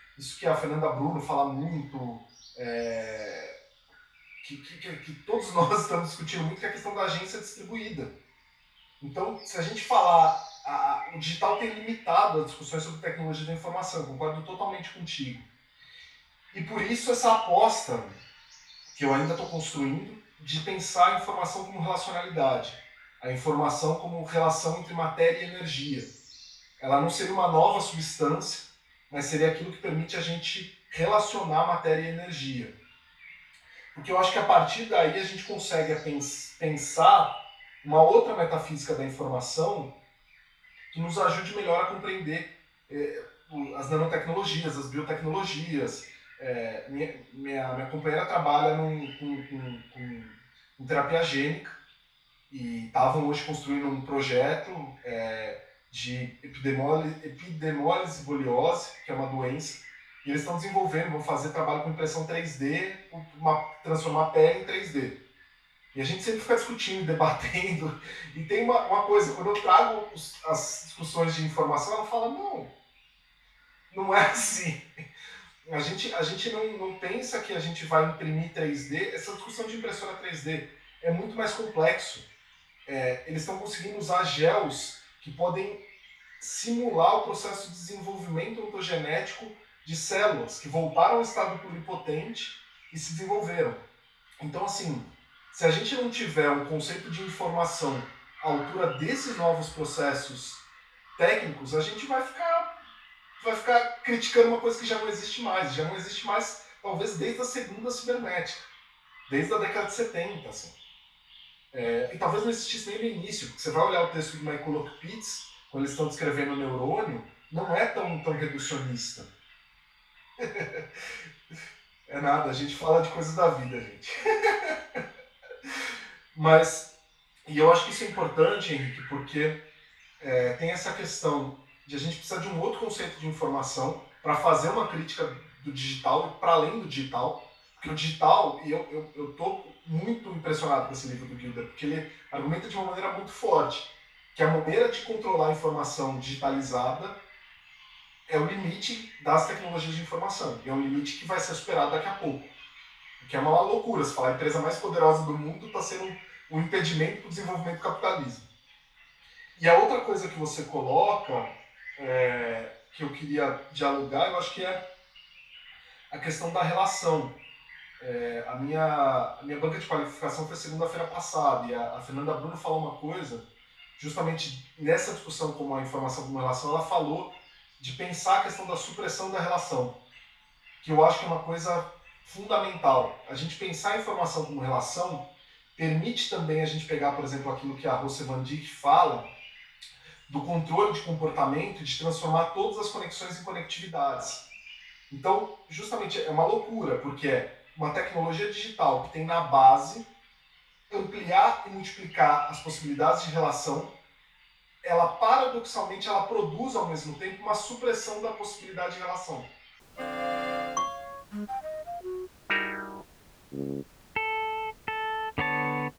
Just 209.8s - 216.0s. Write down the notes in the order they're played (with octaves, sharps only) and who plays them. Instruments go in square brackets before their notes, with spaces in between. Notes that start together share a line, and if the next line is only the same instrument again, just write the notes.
[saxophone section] D3 F3 C4 [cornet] D5 [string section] F5
[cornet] C#5 [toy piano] C#6
[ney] G#3
G5
D#5
F5
F#4
[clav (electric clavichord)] G3 D#4 E4 F#4 G#4 A#4
[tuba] C#2
[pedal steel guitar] A4
A4
D3 B3 C#5 A5